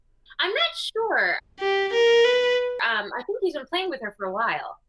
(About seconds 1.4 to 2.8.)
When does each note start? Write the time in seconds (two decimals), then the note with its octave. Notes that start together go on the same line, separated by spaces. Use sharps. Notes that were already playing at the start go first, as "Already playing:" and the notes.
1.60 G4
1.93 A#4
2.25 B4